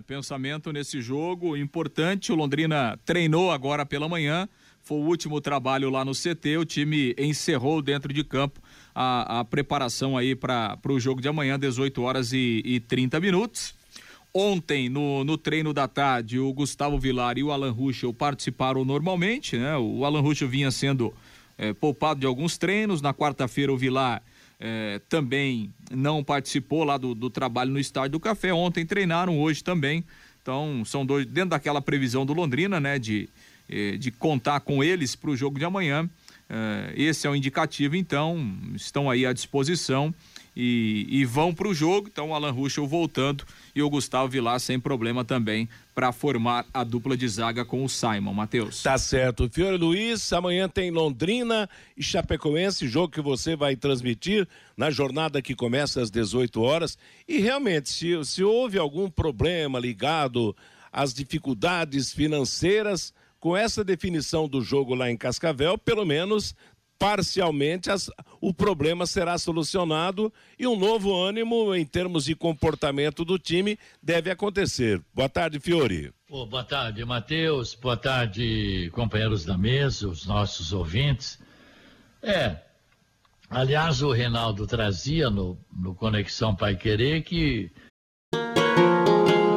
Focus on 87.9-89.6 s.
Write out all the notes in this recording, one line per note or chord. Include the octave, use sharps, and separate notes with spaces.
A#3
A#3 B4 C#5
F3 A#4
G#3
G#3 F5